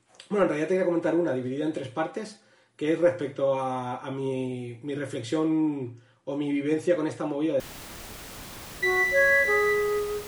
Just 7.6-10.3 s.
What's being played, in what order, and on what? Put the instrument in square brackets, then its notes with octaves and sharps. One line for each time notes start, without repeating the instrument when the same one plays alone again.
[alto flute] F#4 [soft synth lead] B6
[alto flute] C#5
G#4